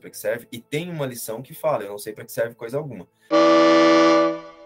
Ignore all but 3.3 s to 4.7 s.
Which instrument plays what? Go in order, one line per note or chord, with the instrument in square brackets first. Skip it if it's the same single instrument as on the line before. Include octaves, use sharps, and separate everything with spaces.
[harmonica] E3 D5